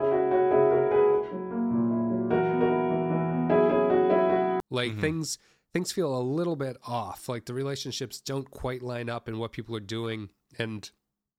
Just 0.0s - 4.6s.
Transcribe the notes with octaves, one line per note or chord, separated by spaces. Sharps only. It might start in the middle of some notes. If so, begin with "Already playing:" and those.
Already playing: C#3 C#4 E4 G#4
G#3 F#4
C#4 F#4
C#3 E4 G#4
C#3 F#4 A#4
G#3 G#4 B4
E4
F#3
A#3
A#2
E4
F#3
E3 F#4 A#4
B3
F#4 A#4
E4
E3
E3
B3
F#3 E4 G#4
C#4 E4 G#4
E4 F#4
F#3 E4
F#3 F#4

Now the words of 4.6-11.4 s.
Like things things feel a little bit off. Like the relationships don't quite line up in what people are doing and